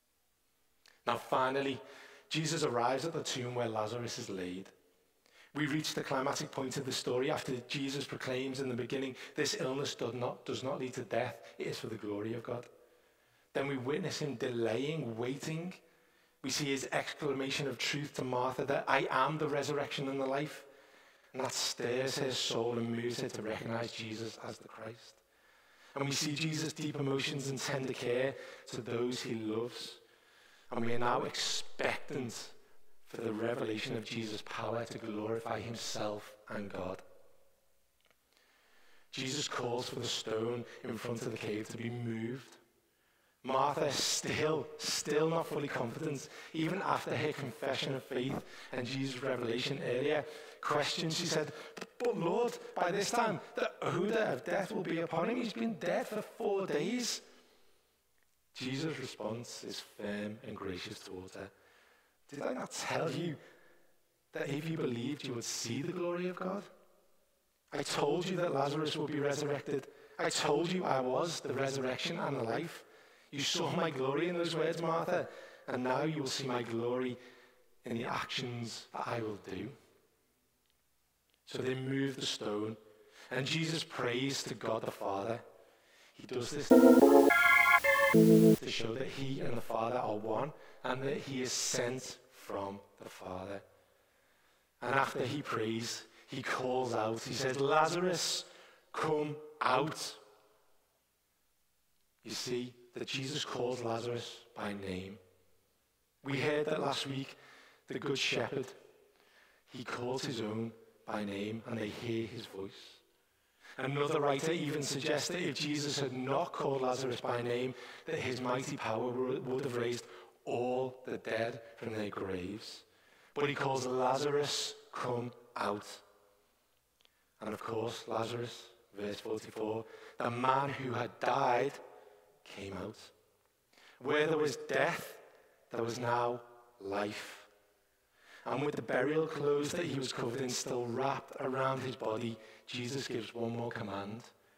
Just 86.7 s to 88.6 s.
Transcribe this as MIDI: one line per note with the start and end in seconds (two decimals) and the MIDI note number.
86.71 86.99 59
86.71 86.99 60
86.71 86.99 64
86.71 86.99 70
87.02 87.29 61
87.02 87.29 65
87.02 87.29 68
87.02 87.29 69
87.30 87.78 77
87.30 87.78 80
87.30 87.78 84
87.30 87.78 85
87.84 88.13 73
87.84 88.13 81
87.84 88.13 84
88.14 88.55 52
88.14 88.55 57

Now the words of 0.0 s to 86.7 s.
Now, finally, Jesus arrives at the tomb where Lazarus is laid. We reach the climatic point of the story after Jesus proclaims in the beginning, This illness does not, does not lead to death, it is for the glory of God. Then we witness him delaying, waiting. We see his exclamation of truth to Martha that I am the resurrection and the life. And that stirs his soul and moves her to recognize Jesus as the Christ. And we see Jesus' deep emotions and tender care to those he loves. And we are now expectant for the revelation of Jesus' power to glorify himself and God. Jesus calls for the stone in front of the cave to be moved. Martha still, still not fully confident, even after her confession of faith and Jesus' revelation earlier. Questions, she said, But Lord, by this time, the odor of death will be upon him. He's been dead for four days. Jesus' response is firm and gracious towards her. Did I not tell you that if you believed, you would see the glory of God? I told you that Lazarus would be resurrected. I told you I was the resurrection and the life. You saw my glory in those words, Martha, and now you will see my glory in the actions that I will do. So they move the stone, and Jesus prays to God the Father. He does this